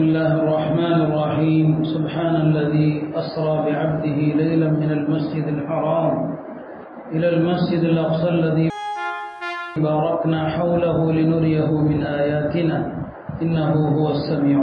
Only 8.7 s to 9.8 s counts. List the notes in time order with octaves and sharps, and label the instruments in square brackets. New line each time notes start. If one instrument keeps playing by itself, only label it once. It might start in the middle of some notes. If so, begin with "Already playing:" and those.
Already playing: [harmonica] G#4 G#5
[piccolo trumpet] F4
F4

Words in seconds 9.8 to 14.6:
باركنا حوله لنريه من آياتنا إنه هو السميع